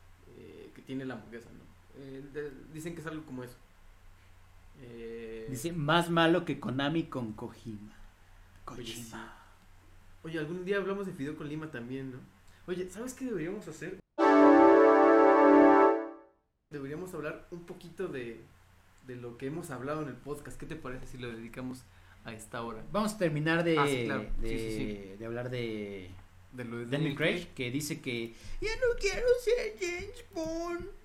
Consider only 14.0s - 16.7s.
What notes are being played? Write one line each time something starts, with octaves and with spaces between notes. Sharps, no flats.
D4 E4 G4 A4 C#5